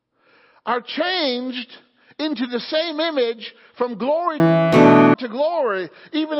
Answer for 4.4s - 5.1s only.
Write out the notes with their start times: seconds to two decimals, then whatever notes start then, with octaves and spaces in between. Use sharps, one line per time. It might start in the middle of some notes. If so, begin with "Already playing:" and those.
Already playing: E3 C#4
4.72 B2 A3 D4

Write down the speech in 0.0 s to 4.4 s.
are changed into the same image from glory